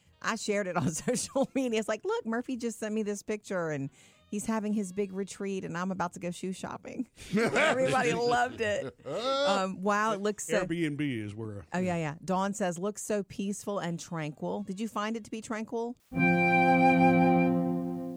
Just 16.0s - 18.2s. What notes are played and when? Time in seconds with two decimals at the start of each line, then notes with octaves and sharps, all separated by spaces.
16.13 F3 C4 G5